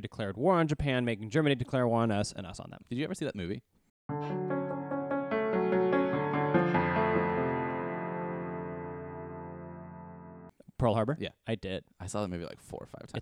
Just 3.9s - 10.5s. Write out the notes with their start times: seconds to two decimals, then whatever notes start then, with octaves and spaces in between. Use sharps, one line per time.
4.09 D3
4.30 F#3
4.50 C#4
4.71 C#4
4.91 C#4
5.11 C#4
5.31 A3
5.53 F#3
5.72 F#3
5.93 C#4
6.13 D3
6.34 D3
6.54 F3
6.74 F2
6.96 A3
7.15 F3
7.37 C3